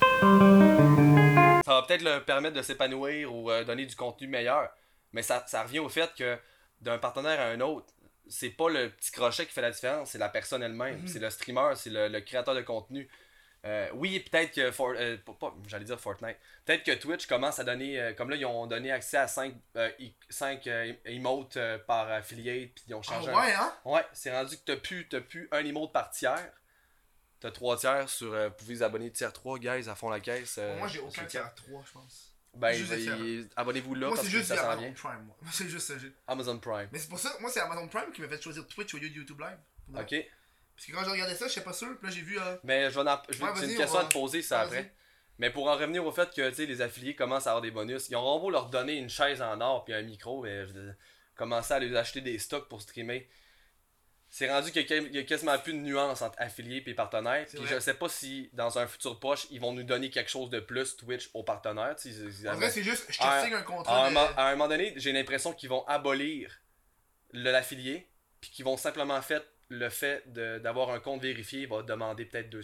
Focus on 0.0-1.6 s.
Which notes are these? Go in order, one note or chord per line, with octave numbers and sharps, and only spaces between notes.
C5
G3
G3
D#4
D3
D3
G#4
F4